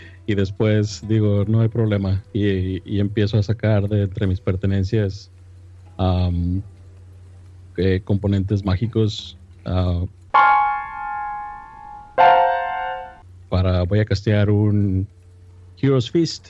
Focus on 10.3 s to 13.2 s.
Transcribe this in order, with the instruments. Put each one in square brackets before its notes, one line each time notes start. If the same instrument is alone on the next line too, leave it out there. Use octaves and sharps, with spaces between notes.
[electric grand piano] G#5 A5 C6 C#6 F6
C5 F5 F#5 A5 A#5